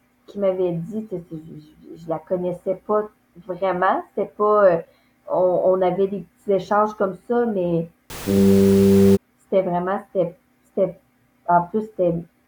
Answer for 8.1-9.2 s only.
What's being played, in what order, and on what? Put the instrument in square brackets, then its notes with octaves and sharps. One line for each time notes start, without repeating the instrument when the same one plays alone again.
[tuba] G2